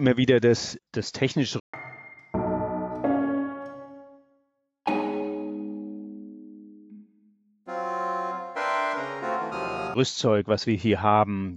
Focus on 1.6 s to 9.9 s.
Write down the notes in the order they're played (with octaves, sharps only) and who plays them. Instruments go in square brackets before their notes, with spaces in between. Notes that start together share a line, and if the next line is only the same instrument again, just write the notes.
[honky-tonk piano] C7
B1
C#4
[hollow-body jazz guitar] G#3 B3 D#4 C#5 G#5
[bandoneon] F#3 C4 F4
D4 A#4 B4 E5 G5 C6
C#3 C#4 A#5
A3 C4 F4 F#4
E3 A3
D#2 C3 F3 F#3 D#6 F6